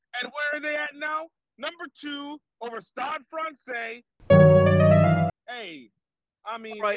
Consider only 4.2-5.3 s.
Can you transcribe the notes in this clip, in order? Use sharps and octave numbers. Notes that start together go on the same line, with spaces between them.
G2 D#3 F#3 C#5
D5
D#5
E5
E3 F5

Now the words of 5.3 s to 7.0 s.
Hey, I mean, Right.